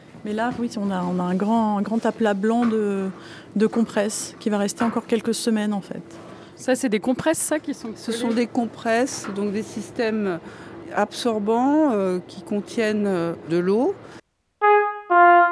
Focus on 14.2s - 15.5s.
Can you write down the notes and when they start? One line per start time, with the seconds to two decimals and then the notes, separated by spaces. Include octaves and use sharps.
14.62 G#4
15.11 F4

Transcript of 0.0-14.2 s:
mais là, oui, on a, on a un, grand, un grand aplat blanc de, de compresse qui va rester encore quelques semaines en fait. Ça, c'est des compresses, ça, qui sont. Ce sont des compresses, donc des systèmes absorbants euh, qui contiennent euh, de l'eau